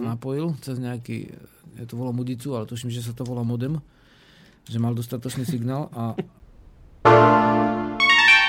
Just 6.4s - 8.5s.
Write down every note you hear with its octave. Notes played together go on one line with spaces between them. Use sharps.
A#2 A3 D4 F4
C#6
A#5
A5
G5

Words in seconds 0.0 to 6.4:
sa mhm. napojil cez nejaký, ja to volá mudicu, ale tuším, že sa to volá modem, že mal dostatočný signál a